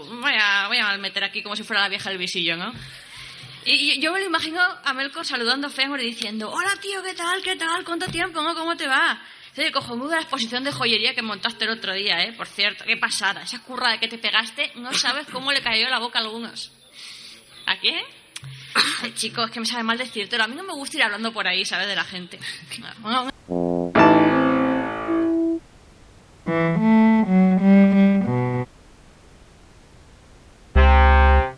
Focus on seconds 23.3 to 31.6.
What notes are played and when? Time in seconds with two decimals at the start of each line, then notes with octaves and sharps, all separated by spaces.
23.49 F2
23.95 A1 E3 D#4 A5
24.31 C4
25.09 E4
26.47 E3
26.80 A3
27.27 F#3
27.61 G3
27.96 G3
28.25 B2
30.76 C#2 C3